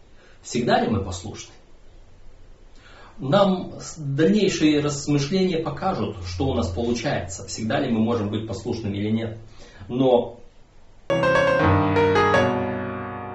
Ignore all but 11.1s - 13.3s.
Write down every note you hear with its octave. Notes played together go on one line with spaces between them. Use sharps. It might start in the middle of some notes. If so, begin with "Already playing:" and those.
Already playing: C2 C3 E3 C#5
C5
C#5
C5
G2 D#3
A#4
G#4
C2 B2 C#5